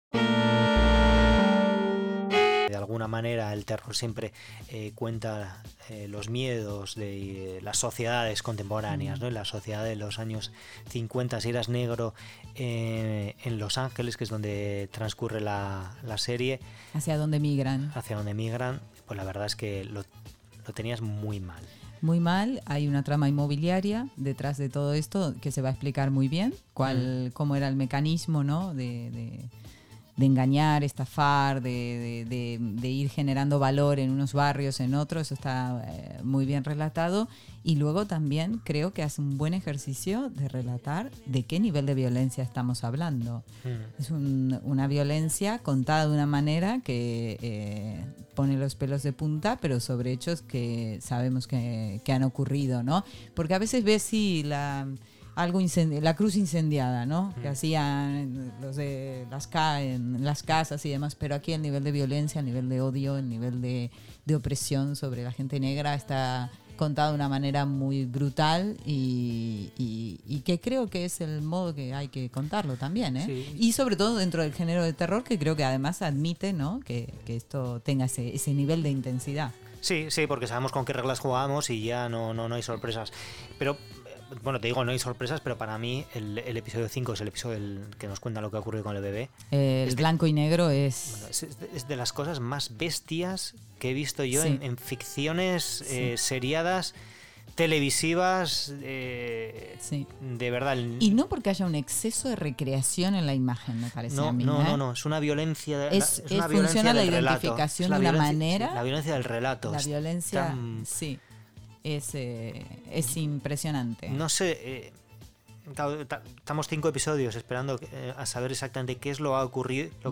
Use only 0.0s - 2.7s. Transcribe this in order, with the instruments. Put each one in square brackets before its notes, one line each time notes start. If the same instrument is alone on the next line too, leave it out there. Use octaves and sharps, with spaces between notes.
[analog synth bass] A#2 [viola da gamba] A3 A#4 [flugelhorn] D4
[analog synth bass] A#1
G3
[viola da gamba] F#4 G#4